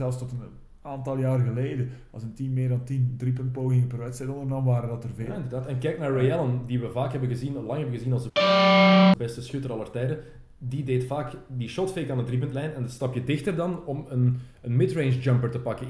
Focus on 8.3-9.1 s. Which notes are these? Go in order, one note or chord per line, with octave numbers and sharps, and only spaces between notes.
F#3 D5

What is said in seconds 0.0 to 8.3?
Zelfs tot een aantal jaar geleden, als een team meer dan 10 driepuntpogingen per wedstrijd ondernam, waren dat er veel. Ja, inderdaad. En kijk naar Ray Allen, die we vaak hebben gezien, lang hebben gezien als de